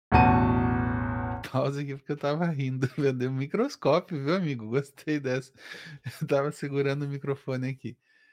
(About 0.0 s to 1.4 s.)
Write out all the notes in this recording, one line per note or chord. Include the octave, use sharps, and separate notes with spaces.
A1 E2 B2 F#4 A5 D#7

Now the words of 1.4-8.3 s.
pausa aqui porque eu tava rindo. Eu dei um microscópio, viu, amigo? Gostei dessa. Eu tava segurando o microfone aqui.